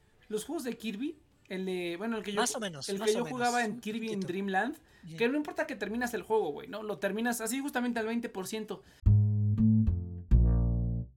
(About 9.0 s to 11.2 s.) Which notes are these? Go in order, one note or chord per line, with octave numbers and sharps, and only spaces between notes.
G#2
A2
F2
A#1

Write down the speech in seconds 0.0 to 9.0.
Los juegos de Kirby el de, bueno, el que yo, más o menos, el que yo jugaba en Kirby en Dreamland, que no importa que terminas el juego, güey, ¿no? Lo terminas así justamente al 20%.